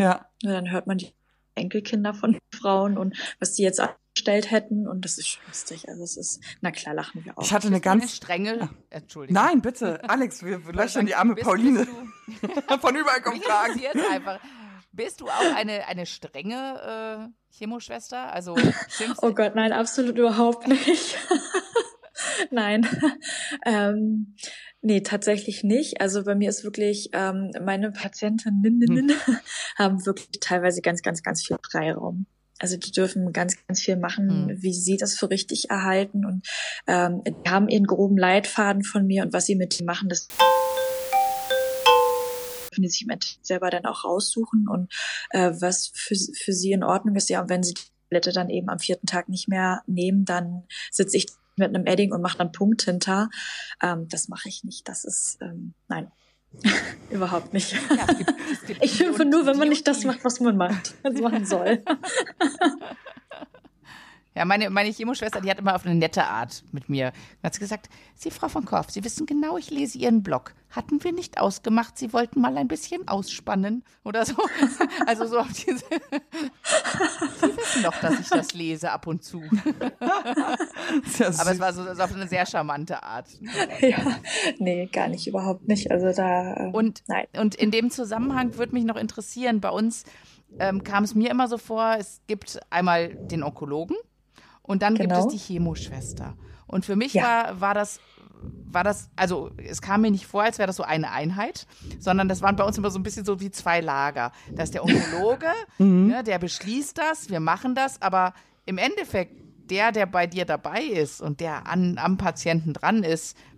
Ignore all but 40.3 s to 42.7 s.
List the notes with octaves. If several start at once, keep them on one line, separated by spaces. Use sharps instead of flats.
C5 A5 C6
C5
G5
C5
B4 A5 C6